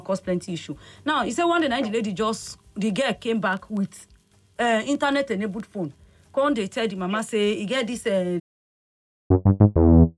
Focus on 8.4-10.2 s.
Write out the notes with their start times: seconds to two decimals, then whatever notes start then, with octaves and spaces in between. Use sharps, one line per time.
9.30 F#2
9.45 G2
9.60 G#2
9.76 E2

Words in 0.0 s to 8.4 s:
cause plenty issue. Now, he said one day night the lady just the girl came back with uh, internet enabled phone. Come they tell the mama say he get this uh,